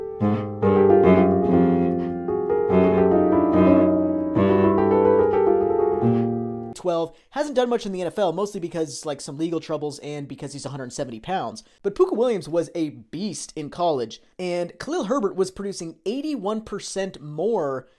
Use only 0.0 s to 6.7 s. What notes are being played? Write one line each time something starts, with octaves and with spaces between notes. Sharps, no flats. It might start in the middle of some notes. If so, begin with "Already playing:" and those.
Already playing: G4 A4
G#2
G2 G#4 A#4
G4 A4
F4 G4
F#2 F#4 G#4
F4 G4
G4
F2 G#4
F4 G4
F#4 G#4
G#4 A#4
F#2 G4 A4
F#4 G#4
G4 A4
D#4 F4
D4 E4
F#2 D#4
E4
C#4 D#4
G2 D4 E4
E4 F#4
E4 F#4
G4 A4
A4 B4
A4 B4
G#4 A#4
G4 A4
F4 G4
G#4
A4
F#4 G#4
G#4
A#2 F4 G4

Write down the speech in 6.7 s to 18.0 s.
12, hasn't done much in the NFL, mostly because like some legal troubles and because he's 170 pounds. But Pooka Williams was a beast in college, and Khalil Herbert was producing 81% more